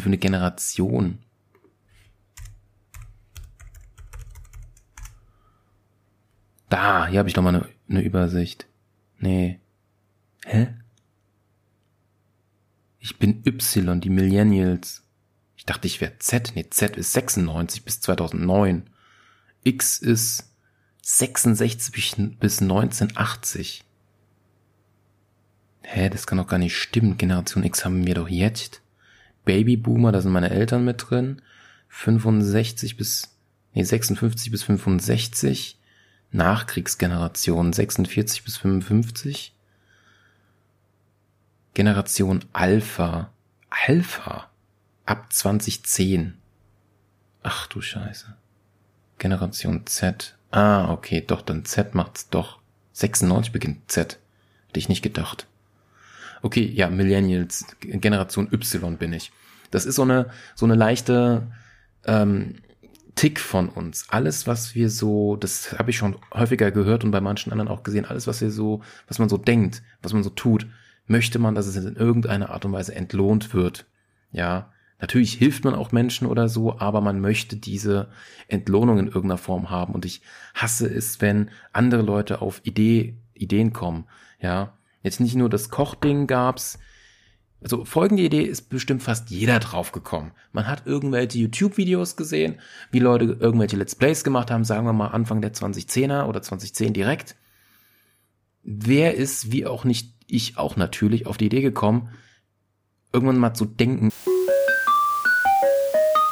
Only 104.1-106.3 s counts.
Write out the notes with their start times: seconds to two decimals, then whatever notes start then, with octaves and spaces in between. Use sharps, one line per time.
104.27 F#4
104.48 C#5
104.68 G6
104.87 D6
105.25 F#6
105.45 G5
105.62 C#5
105.94 D#5
106.15 D#6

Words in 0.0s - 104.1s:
für eine Generation? Da, hier habe ich doch mal eine, eine Übersicht. Nee. Hä? Ich bin Y, die Millennials. Ich dachte, ich wäre Z. Nee, Z ist 96 bis 2009. X ist 66 bis 1980. Hä, das kann doch gar nicht stimmen. Generation X haben wir doch jetzt. Babyboomer, da sind meine Eltern mit drin. 65 bis, nee, 56 bis 65. Nachkriegsgeneration 46 bis 55. Generation Alpha. Alpha. Ab 2010. Ach du Scheiße. Generation Z. Ah, okay, doch, dann Z macht's doch. 96 beginnt Z. Hätte ich nicht gedacht. Okay, ja, Millennials, Generation Y bin ich. Das ist so eine, so eine leichte ähm, Tick von uns. Alles, was wir so, das habe ich schon häufiger gehört und bei manchen anderen auch gesehen, alles, was wir so, was man so denkt, was man so tut, möchte man, dass es in irgendeiner Art und Weise entlohnt wird. Ja, natürlich hilft man auch Menschen oder so, aber man möchte diese Entlohnung in irgendeiner Form haben. Und ich hasse es, wenn andere Leute auf Idee, Ideen kommen. Ja, Jetzt nicht nur das Kochding gab's. Also folgende Idee ist bestimmt fast jeder drauf gekommen. Man hat irgendwelche YouTube-Videos gesehen, wie Leute irgendwelche Let's Plays gemacht haben, sagen wir mal Anfang der 2010er oder 2010 direkt. Wer ist, wie auch nicht ich auch natürlich, auf die Idee gekommen, irgendwann mal zu denken,